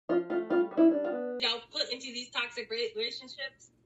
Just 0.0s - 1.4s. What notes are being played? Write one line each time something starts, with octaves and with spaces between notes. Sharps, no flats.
F3 F4
A3 F4
G3 F4
G3
E4
D4
F4
B3